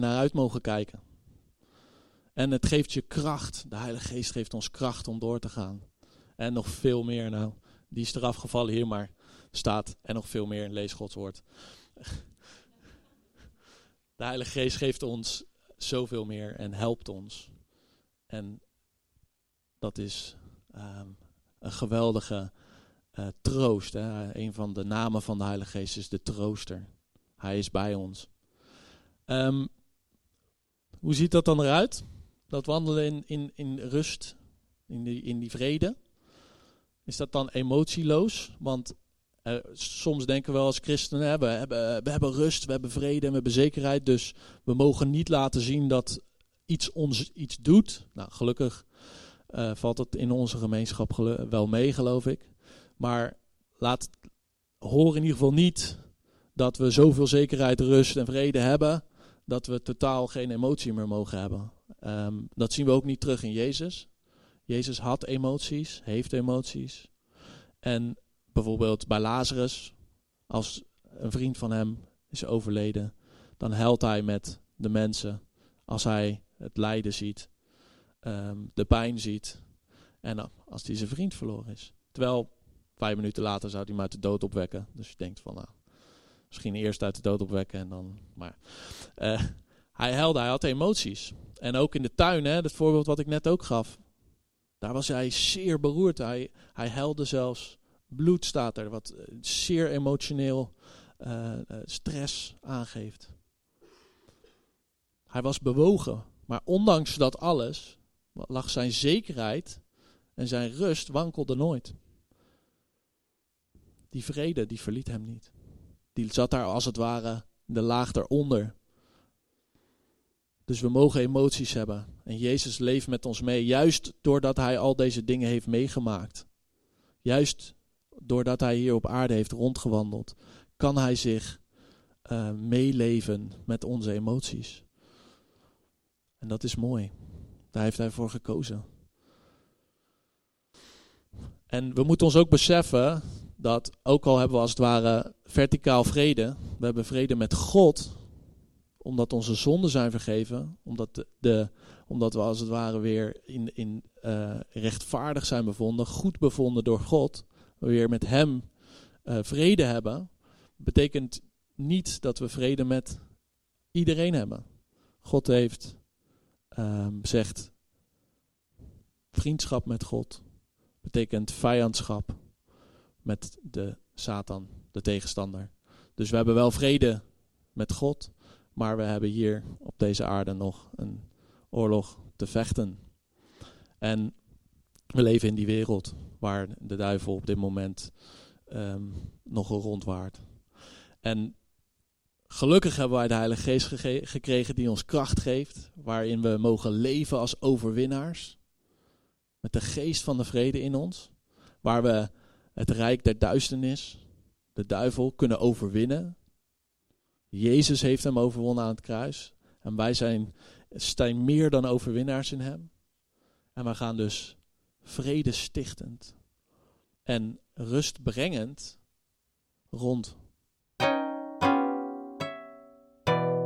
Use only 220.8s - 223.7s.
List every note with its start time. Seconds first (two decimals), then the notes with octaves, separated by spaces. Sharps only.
221.00 C#4 D#4 C#5 D#5 G5
221.61 B3 C#4 F4 G4
222.40 C#5 E5
223.27 B2 E3 D5